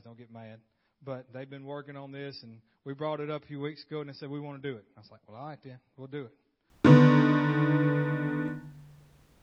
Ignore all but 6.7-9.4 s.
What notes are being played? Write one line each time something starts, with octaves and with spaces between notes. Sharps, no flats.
D3 D#3 B3